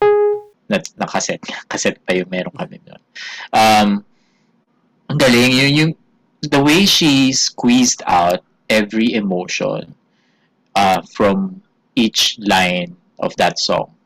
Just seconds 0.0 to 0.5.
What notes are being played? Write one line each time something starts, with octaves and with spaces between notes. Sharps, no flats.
G#4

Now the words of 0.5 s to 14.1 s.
na, na cassette, cassette pa yung meron kami doon. Um, ang galing, yung, yung, the way she squeezed out every emotion uh, from each line of that song.